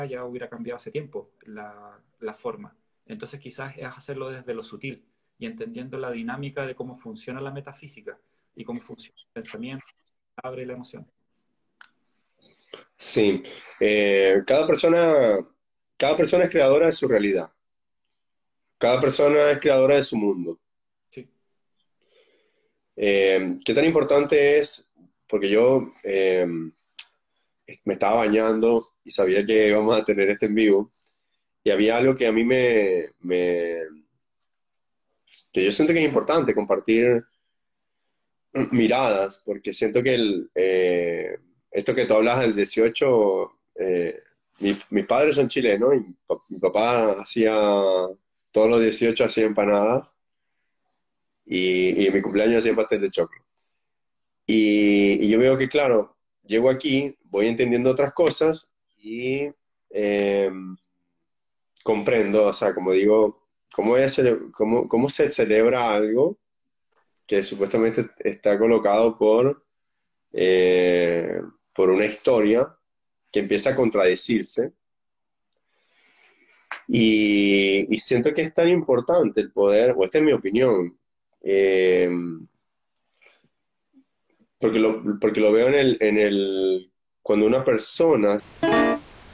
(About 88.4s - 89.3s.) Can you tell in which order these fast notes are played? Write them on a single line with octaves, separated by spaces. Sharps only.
E4 G#4 A#3 D4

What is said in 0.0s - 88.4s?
ya hubiera cambiado hace tiempo la, la forma. Entonces quizás es hacerlo desde lo sutil y entendiendo la dinámica de cómo funciona la metafísica y cómo funciona el pensamiento, abre la emoción. Sí, eh, cada persona, cada persona es creadora de su realidad. Cada persona es creadora de su mundo. Sí. Eh, ¿Qué tan importante es? Porque yo eh, me estaba bañando y sabía que íbamos a tener este en vivo y había algo que a mí me, que yo siento que es importante compartir miradas, porque siento que el, eh, esto que tú hablas del 18, eh, mis padres son chilenos y mi papá hacía, todos los 18 hacía empanadas y, y mi cumpleaños hacía pastel de chocolate. Y, yo veo que, claro, llego aquí, voy entendiendo otras cosas y eh, comprendo, o sea, como digo, ¿cómo, es, cómo, cómo se celebra algo que supuestamente está colocado por, eh, por una historia que empieza a contradecirse? Y, siento que es tan importante el poder, o esta es mi opinión, eh, porque, lo, porque lo veo en el, en el, cuando una persona